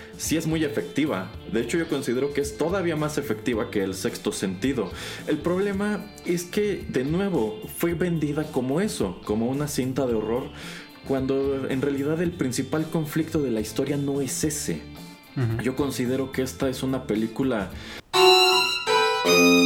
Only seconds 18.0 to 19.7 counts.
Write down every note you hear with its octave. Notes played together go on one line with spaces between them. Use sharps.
F4 F#4 A5 E6 F6
B5
A4 B4 G5
F2 D#6